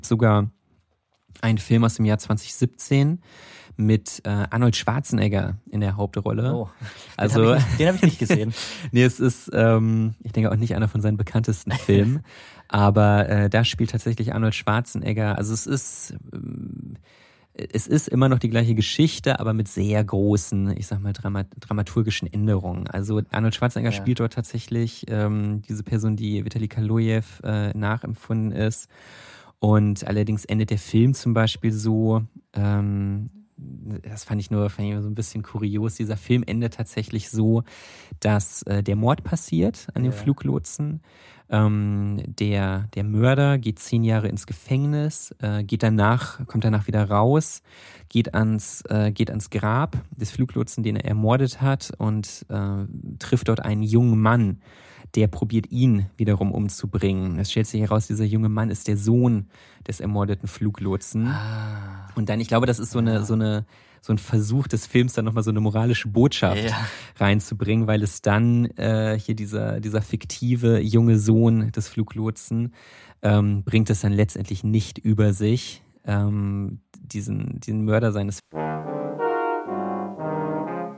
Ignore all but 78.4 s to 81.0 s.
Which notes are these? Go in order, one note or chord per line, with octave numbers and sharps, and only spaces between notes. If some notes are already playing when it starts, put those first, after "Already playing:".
D#2
D3 D#3 G3 G#3 C4
D#4 F4 F#4 G#4 A#4
G#2 G3 C4 C#4 F4 F#4
E2 G2 C3 D#3
C#3 F3 G#3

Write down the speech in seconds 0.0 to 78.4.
sogar einen Film aus dem Jahr 2017 mit äh, Arnold Schwarzenegger in der Hauptrolle. Oh, also den habe ich, hab ich, nicht gesehen. nee, es ist, ähm, ich denke auch nicht einer von seinen bekanntesten Filmen, aber äh, da spielt tatsächlich Arnold Schwarzenegger. Also es ist ähm, es ist immer noch die gleiche Geschichte, aber mit sehr großen, ich sag mal, Dramat dramaturgischen Änderungen. Also Arnold Schwarzenegger ja. spielt dort tatsächlich ähm, diese Person, die Vitali Kaloyev äh, nachempfunden ist. Und allerdings endet der Film zum Beispiel so, ähm, das fand ich nur fand ich so ein bisschen kurios. Dieser Film endet tatsächlich so, dass äh, der Mord passiert an ja. Fluglotsen. Ähm, der, der Mörder geht zehn Jahre ins Gefängnis, äh, geht danach, kommt danach wieder raus, geht ans, äh, geht ans Grab des Fluglotsen, den er ermordet hat und äh, trifft dort einen jungen Mann, der probiert ihn wiederum umzubringen. Es stellt sich heraus, dieser junge Mann ist der Sohn des ermordeten Fluglotsen. Ah. Und dann, ich glaube, das ist so eine, so eine, so ein Versuch des Films, dann nochmal so eine moralische Botschaft ja. reinzubringen, weil es dann äh, hier dieser, dieser fiktive junge Sohn des Fluglotsen ähm, bringt es dann letztendlich nicht über sich, ähm, diesen, diesen Mörder seines